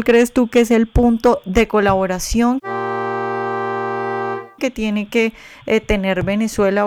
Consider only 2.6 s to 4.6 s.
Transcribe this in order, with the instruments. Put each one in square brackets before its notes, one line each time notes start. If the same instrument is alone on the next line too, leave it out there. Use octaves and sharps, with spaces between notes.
[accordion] A#2 G4